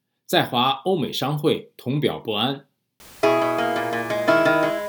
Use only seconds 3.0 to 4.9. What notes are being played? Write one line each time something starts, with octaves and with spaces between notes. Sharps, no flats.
B2 E4 G#4
B2
A#3
A#2
A#2
G#3
D#3 E4
D#3
G#3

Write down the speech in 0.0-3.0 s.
在华欧美商会同表不安。